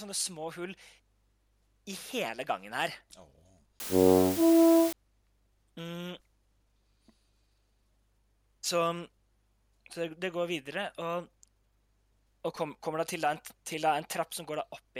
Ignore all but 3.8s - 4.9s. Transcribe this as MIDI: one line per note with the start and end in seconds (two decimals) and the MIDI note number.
3.92 4.29 42
4.39 4.86 64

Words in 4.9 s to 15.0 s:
Mm. Så, så det, det går videre, og, og kom, kommer da til, da en, til da en trapp som går da opp